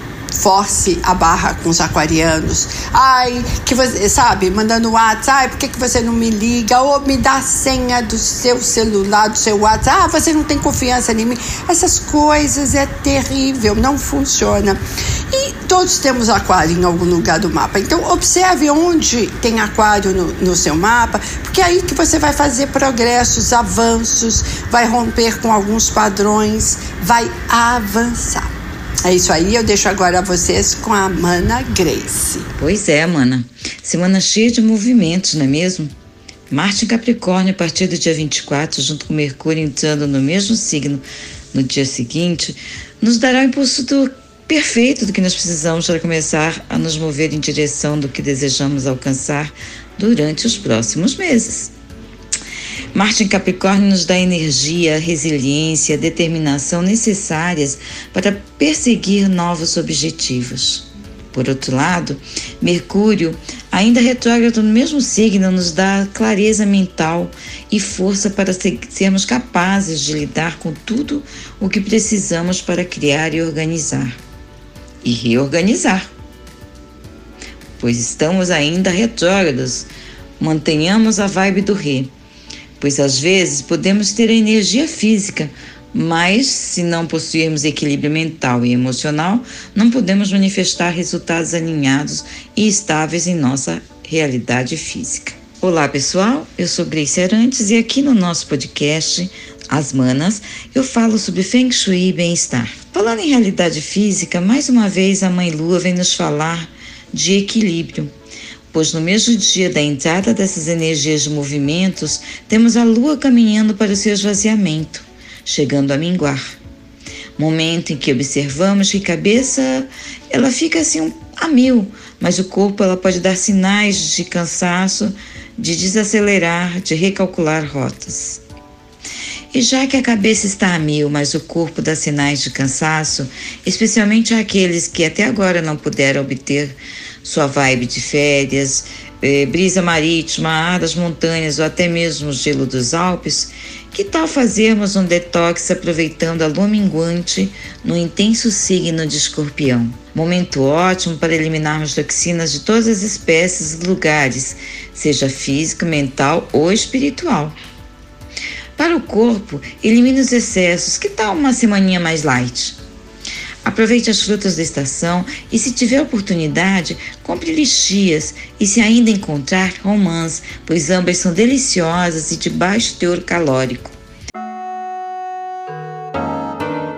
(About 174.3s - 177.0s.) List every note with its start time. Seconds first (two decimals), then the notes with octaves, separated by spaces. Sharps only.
174.35 A3 F#4
175.67 D#3 A4
176.14 F2 D#3 G#3 A#3 C#4 D#4 G#4 A4
176.60 D#3 D4 D#4 A4 B4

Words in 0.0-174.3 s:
force a barra com os aquarianos. Ai, que você, sabe, mandando WhatsApp, ai, por que, que você não me liga? Ou me dá a senha do seu celular, do seu WhatsApp. Ah, você não tem confiança em mim. Essas coisas é terrível, não funciona. E todos temos aquário em algum lugar do mapa. Então, observe onde tem aquário no, no seu mapa, porque é aí que você vai fazer progressos, avanços, vai romper com alguns padrões, vai avançar. É isso aí, eu deixo agora vocês com a Mana Grace. Pois é, Mana. Semana cheia de movimentos, não é mesmo? Marte em Capricórnio a partir do dia 24, junto com Mercúrio entrando no mesmo signo no dia seguinte, nos dará o impulso do perfeito do que nós precisamos para começar a nos mover em direção do que desejamos alcançar durante os próximos meses. Marte em Capricórnio nos dá energia, resiliência, determinação necessárias para perseguir novos objetivos. Por outro lado, Mercúrio, ainda retrógrado no mesmo signo, nos dá clareza mental e força para sermos capazes de lidar com tudo o que precisamos para criar e organizar. E reorganizar. Pois estamos ainda retrógrados, mantenhamos a vibe do rei pois às vezes podemos ter a energia física, mas se não possuirmos equilíbrio mental e emocional, não podemos manifestar resultados alinhados e estáveis em nossa realidade física. Olá pessoal, eu sou Grace Arantes e aqui no nosso podcast As Manas eu falo sobre Feng Shui e bem-estar. Falando em realidade física, mais uma vez a Mãe Lua vem nos falar de equilíbrio, pois no mesmo dia da entrada dessas energias de movimentos, temos a Lua caminhando para o seu esvaziamento, chegando a minguar. Momento em que observamos que a cabeça ela fica assim a mil, mas o corpo ela pode dar sinais de cansaço, de desacelerar, de recalcular rotas. E já que a cabeça está a mil, mas o corpo dá sinais de cansaço, especialmente aqueles que até agora não puderam obter sua vibe de férias, eh, brisa marítima, ar das montanhas ou até mesmo o gelo dos Alpes, que tal fazermos um detox aproveitando a lua minguante no intenso signo de escorpião? Momento ótimo para eliminarmos toxinas de todas as espécies e lugares, seja físico, mental ou espiritual. Para o corpo, elimine os excessos. Que tal uma semaninha mais light? Aproveite as frutas da estação e, se tiver oportunidade, compre lixias e, se ainda encontrar, romãs, pois ambas são deliciosas e de baixo teor calórico.